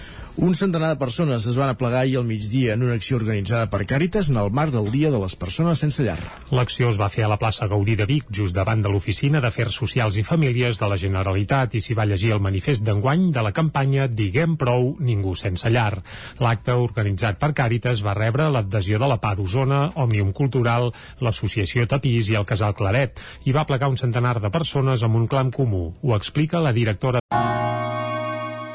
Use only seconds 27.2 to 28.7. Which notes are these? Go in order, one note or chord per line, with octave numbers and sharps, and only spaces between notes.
A#2 B3 D#4 F4 F#4 G#5 C#6